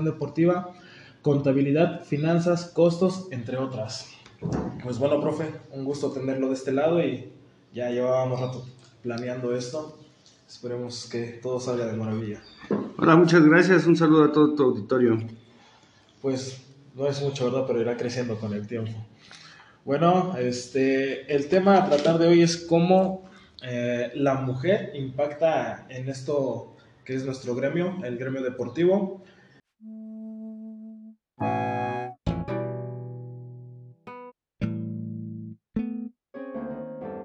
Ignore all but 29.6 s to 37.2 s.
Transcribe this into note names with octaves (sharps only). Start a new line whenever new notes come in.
A3
A1 B2 F#5 G#5
A1 F2 E3 C#4
B2 E3 G3 D5
B3
A2 E3 G3
A3 B3
C4 C#4 G#4 C#5
D2 A#3 G6
D#3
E2 G2 A4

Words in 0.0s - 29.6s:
deportiva, contabilidad, finanzas, costos, entre otras. Pues bueno, profe, un gusto tenerlo de este lado y ya llevábamos rato planeando esto. Esperemos que todo salga de maravilla. Hola, muchas gracias. Un saludo a todo tu auditorio. Pues no es mucho, ¿verdad? Pero irá creciendo con el tiempo. Bueno, este, el tema a tratar de hoy es cómo eh, la mujer impacta en esto que es nuestro gremio, el gremio deportivo.